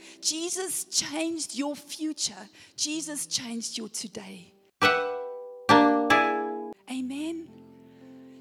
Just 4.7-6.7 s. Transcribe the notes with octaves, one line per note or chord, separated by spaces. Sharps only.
G4 B4 E5 F#5
A#3 D4 G4
E4 G#4 D5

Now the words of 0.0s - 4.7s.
Jesus changed your future. Jesus changed your today.